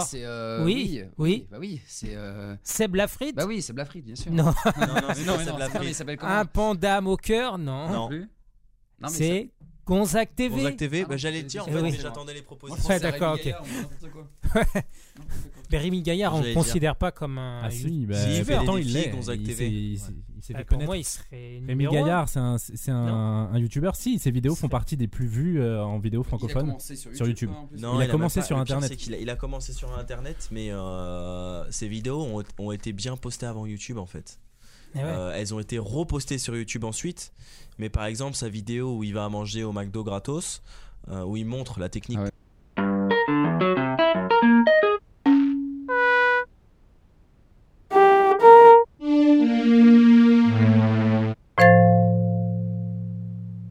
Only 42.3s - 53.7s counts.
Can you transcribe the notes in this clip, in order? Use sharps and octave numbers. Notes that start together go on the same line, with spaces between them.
G2
A#4
D3
E2
F#3
C3
E4
F#2
A#4
A#3
D#5
G#4
C#4
B4
G4
A#4
D4
A#3
A2
A2 F3 C5 F5 A6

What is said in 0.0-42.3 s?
c'est. euh, Oui, oui. Bah oui, c'est. Euh... Seb Lafrite Bah oui, c'est Blafrid, bien sûr. Non. Non, non, c'est non, pas mais Seb non, c'est- Lafrite. non, mais il s'appelle comment? Un panda au cœur Non. Non. plus. Non, mais C'est Gonzague TV. Gonzague TV, Ah bah j'allais dire en fait, oui. mais j'attendais les propositions. Ouais, d'accord, Rémi ok. Rémi Gaillard, on dire. considère pas comme un. Ah si, bah, Si, il fait pourtant des il défis, l'est. Gonzague Il TV. s'est- il s'est Ouais. il s'est Ah, fait pour connaître. moi, il serait. Rémi. Gaillard, c'est un, c'est un, un youtubeur. Si, ses vidéos font partie des plus vues euh, en vidéo Il a francophone. commencé sur YouTube. Non, Il a commencé sur Internet. il a commencé sur Internet, mais euh, ses vidéos ont, ont été bien postées avant YouTube en fait. Eh ouais. Euh, elles ont été repostées sur YouTube ensuite. Mais par exemple, sa vidéo où il va manger au McDo gratos, euh, où il montre la technique Ah ouais.